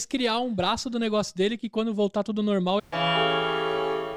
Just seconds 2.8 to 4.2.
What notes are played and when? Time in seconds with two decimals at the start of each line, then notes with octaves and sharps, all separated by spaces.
2.92 C#3 E3
3.16 C#4 G4 A4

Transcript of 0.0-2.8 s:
criar um braço do negócio dele que quando voltar tudo normal,